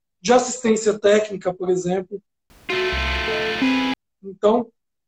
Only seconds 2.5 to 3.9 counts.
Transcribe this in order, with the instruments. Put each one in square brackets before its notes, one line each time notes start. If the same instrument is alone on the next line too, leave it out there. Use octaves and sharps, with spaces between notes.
[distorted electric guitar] A3 F4 [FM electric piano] F#4
[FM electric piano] C2 C#7
A4 D#5
[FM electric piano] C4 [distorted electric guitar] G#4 B4